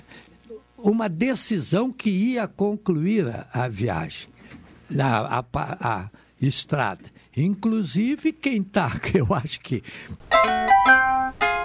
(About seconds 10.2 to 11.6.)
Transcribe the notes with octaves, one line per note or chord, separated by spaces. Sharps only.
C5 E5 F5 A#5
A3 F#4
G5 B5
C4 G5 G6
F4 G#4